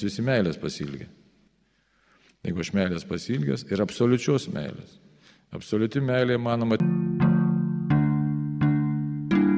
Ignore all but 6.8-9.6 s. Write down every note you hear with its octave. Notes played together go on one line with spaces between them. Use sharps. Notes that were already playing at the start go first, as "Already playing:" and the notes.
Already playing: D3 F3 A3 F4
D3 F3 A3
D3 A3 D4
D3 A3 D4
G3 A#3 D4 E4